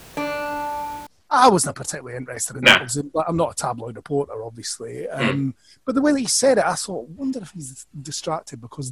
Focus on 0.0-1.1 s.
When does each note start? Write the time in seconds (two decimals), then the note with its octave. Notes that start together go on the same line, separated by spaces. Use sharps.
0.17 D4